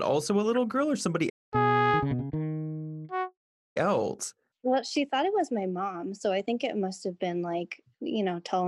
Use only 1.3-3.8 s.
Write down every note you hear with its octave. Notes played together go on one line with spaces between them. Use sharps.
B2 G#4
D#3
C#3
B2
C#3
D#3
F#4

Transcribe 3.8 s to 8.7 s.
else? well she thought it was my mom so i think it must have been like you know tall